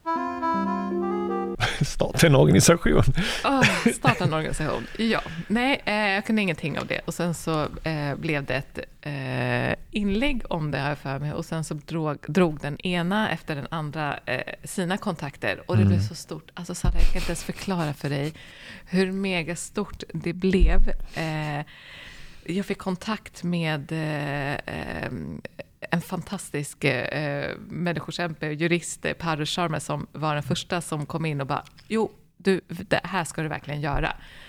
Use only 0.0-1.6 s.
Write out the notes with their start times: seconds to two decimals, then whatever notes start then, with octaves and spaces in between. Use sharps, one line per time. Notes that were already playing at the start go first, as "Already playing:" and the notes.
0.06 E4
0.16 C4 F4
0.41 E4
0.54 G3
0.66 F4
0.91 F4
1.01 G4
1.10 G#4
1.29 G4 A#4